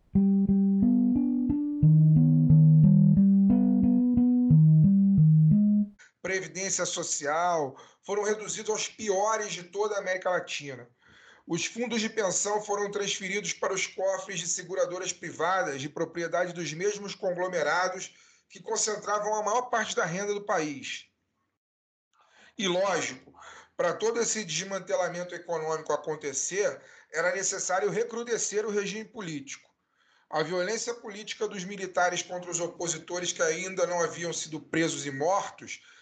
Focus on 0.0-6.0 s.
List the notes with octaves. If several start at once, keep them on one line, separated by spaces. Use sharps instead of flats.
G3
G3
B3
D4
D4
D#3
B3
D#3
G3
G3
B3
B3
B3
D#3
G3
D#3
G#3